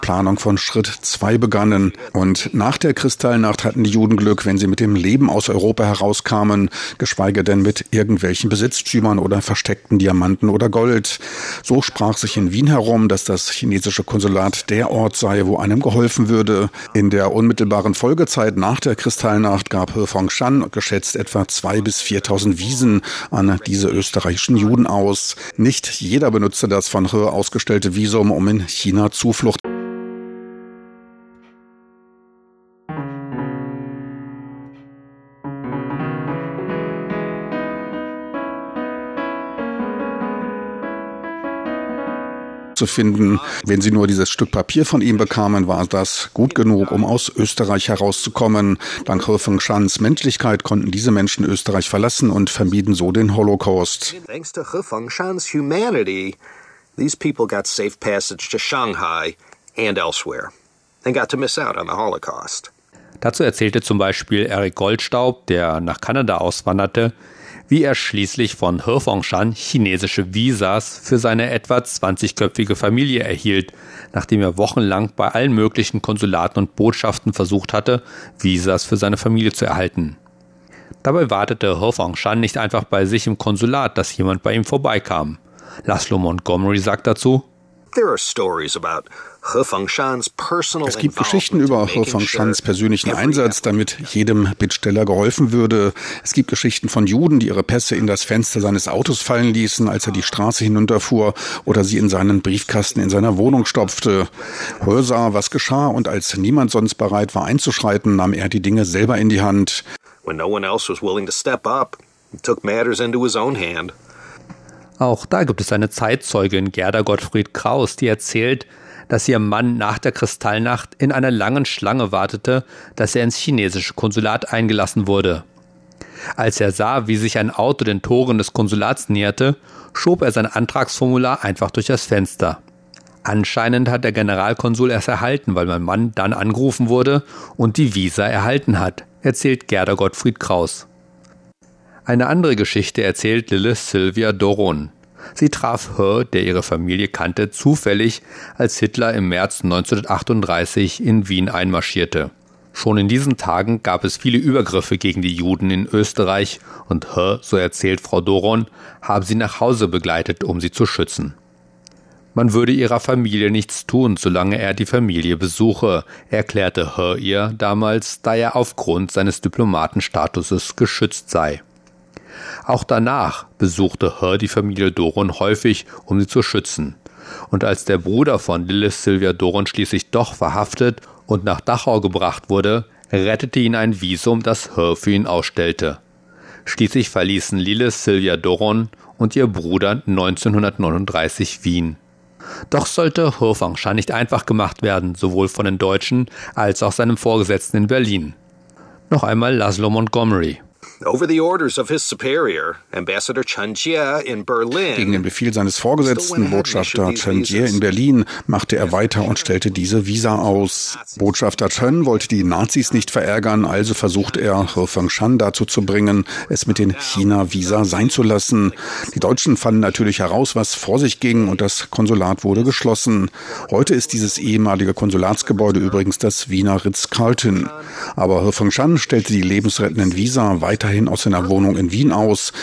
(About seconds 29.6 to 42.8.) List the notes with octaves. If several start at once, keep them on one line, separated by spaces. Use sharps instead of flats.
F#3 A#3
D#3
C#3
B2
C#3
C#3
B2
C#3
C#3
B2 D#3
C#3 E3
F#3
E3 G#3
E3 G#3
B3 D#4
B3 D#4
C#4 E4
B3 D#4
C#4 E4
A#3 C#4
G#3 B3
A#3 C#4
G#3 B3
G#3 B3
C#4 E4
E4
C#4 E4
B3 D#4
B3
C#4
B3 D#4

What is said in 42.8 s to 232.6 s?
zu finden. Wenn sie nur dieses Stück Papier von ihm bekamen, war das gut genug, um aus Österreich herauszukommen. Dank He Fengshans Menschlichkeit konnten diese Menschen Österreich verlassen und vermieden so den Holocaust. Thanks to He Fengshan's humanity, these people got safe passage to Shanghai and elsewhere and got to miss out on the Holocaust. Dazu erzählte zum Beispiel Eric Goldstaub, der nach Kanada auswanderte, wie er schließlich von He Fengshan chinesische Visas für seine etwa 20-köpfige Familie erhielt, nachdem er wochenlang bei allen möglichen Konsulaten und Botschaften versucht hatte, Visas für seine Familie zu erhalten. Dabei wartete He Fengshan nicht einfach bei sich im Konsulat, dass jemand bei ihm vorbeikam. Laszlo Montgomery sagt dazu, es gibt Geschichten über He Fengshans persönlichen Einsatz, damit jedem Bittsteller geholfen würde. Es gibt Geschichten von Juden, die ihre Pässe in das Fenster seines Autos fallen ließen, als er die Straße hinunterfuhr oder sie in seinen Briefkasten in seiner Wohnung stopfte. He sah, was geschah und als niemand sonst bereit war einzuschreiten, nahm er die Dinge selber in die Hand. When no one else was willing to step up, he took matters into his own hand. Auch da gibt es eine Zeitzeugin, Gerda Gottfried Kraus, die erzählt, dass ihr Mann nach der Kristallnacht in einer langen Schlange wartete, dass er ins chinesische Konsulat eingelassen wurde. Als er sah, wie sich ein Auto den Toren des Konsulats näherte, schob er sein Antragsformular einfach durch das Fenster. Anscheinend hat der Generalkonsul es erhalten, weil mein Mann dann angerufen wurde und die Visa erhalten hat, erzählt Gerda Gottfried Kraus. Eine andere Geschichte erzählt Lilith Sylvia Doron. Sie traf He, der ihre Familie kannte, zufällig, als Hitler im März 1938 in Wien einmarschierte. Schon in diesen Tagen gab es viele Übergriffe gegen die Juden in Österreich und He, so erzählt Frau Doron, habe sie nach Hause begleitet, um sie zu schützen. Man würde ihrer Familie nichts tun, solange er die Familie besuche, erklärte He ihr damals, da er aufgrund seines Diplomatenstatuses geschützt sei. Auch danach besuchte Her die Familie Doron häufig, um sie zu schützen. Und als der Bruder von Lilith Sylvia Doron schließlich doch verhaftet und nach Dachau gebracht wurde, rettete ihn ein Visum, das Her für ihn ausstellte. Schließlich verließen Lilith Sylvia Doron und ihr Bruder 1939 Wien. Doch sollte Hofangschan nicht einfach gemacht werden, sowohl von den Deutschen als auch seinem Vorgesetzten in Berlin. Noch einmal Laszlo Montgomery. Over the orders of his superior, Ambassador Chen Jie in Berlin. Gegen den Befehl seines Vorgesetzten, Botschafter Chen Jie in Berlin, machte er weiter und stellte diese Visa aus. Botschafter Chen wollte die Nazis nicht verärgern, also versuchte er, He Fengshan dazu zu bringen, es mit den China-Visa sein zu lassen. Die Deutschen fanden natürlich heraus, was vor sich ging und das Konsulat wurde geschlossen. Heute ist dieses ehemalige Konsulatsgebäude übrigens das Wiener Ritz-Carlton. Aber He Fengshan stellte die lebensrettenden Visa weiter weiterhin aus seiner Wohnung in Wien aus,